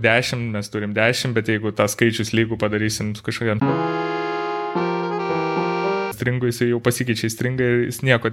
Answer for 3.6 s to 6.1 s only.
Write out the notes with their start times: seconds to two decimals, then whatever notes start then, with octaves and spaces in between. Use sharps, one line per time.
3.61 C#3
3.67 E3 F4 G#4
4.75 F3 G4 A#4
5.02 A#4
5.10 G#4
5.19 G4 A#4
5.29 E3
5.56 F3
5.84 G3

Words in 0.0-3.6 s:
10, mes turim 10, bet jeigu tą skaičius lygų padarysim kažkokiam